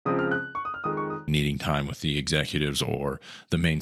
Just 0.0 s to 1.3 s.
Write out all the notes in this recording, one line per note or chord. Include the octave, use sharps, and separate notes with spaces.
C#2 C#3 F3 G#3 C4 D#6
F6
F#6
C#6
D#6
F6
F2 D#3 G#3 D#6
C#6
D#6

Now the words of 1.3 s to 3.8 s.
needing time with the executives or the main